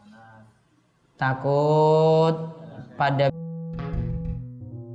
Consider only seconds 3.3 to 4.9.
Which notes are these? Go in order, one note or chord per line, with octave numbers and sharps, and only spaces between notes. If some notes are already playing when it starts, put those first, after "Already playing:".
Already playing: E3
B2
C#3
A#2
C#3
B2
G#2
A#2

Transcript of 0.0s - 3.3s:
takut pada